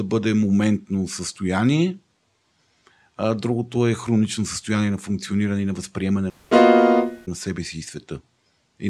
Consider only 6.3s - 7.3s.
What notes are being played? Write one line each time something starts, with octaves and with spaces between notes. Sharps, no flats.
A#3 B3 F4 F#4 D#5 F5